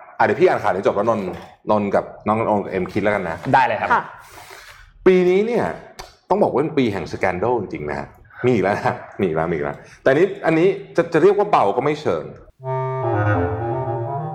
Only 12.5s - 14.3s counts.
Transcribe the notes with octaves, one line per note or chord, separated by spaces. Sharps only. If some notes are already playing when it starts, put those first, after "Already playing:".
C3
A#2
G#2
G#2
F2
A#2
C3
A#2
A#2
C#3
D#3